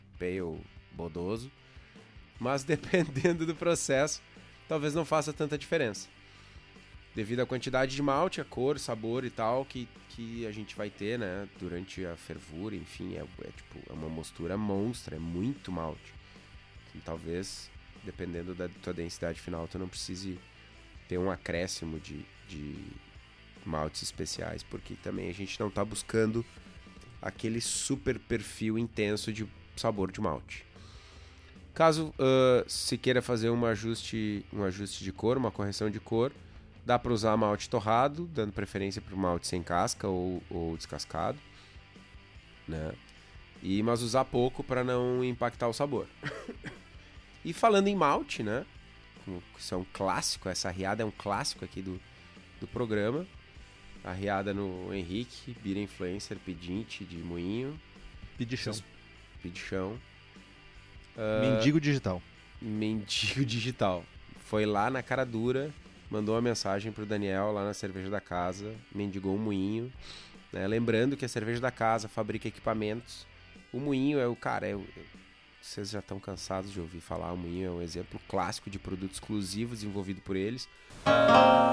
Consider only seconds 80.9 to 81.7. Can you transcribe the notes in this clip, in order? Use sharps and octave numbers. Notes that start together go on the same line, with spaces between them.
A#2 G#3 C#4
A#3
C4